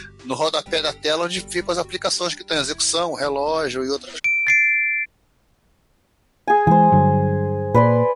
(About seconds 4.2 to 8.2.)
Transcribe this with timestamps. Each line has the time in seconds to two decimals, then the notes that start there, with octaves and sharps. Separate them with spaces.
4.24 D7
4.47 A6 C7 D7
6.47 G#4 G#5
6.67 E3 F3 G#3 C5 G#5
6.92 G2 D3 F#3
7.74 A#2 B4 D5 C6